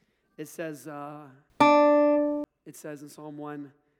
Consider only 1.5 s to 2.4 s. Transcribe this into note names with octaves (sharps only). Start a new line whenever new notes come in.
D4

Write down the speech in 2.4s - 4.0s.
it says in Psalm 1,